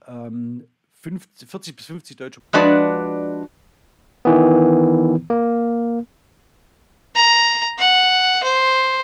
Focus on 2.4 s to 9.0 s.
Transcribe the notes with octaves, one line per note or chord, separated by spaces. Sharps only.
F3 G#3 D4 F#4 B4 D5
D#3 E3 B3
A#3
A#5
F#5
C5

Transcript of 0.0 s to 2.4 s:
ähm, 50, 40 bis 50 deutsche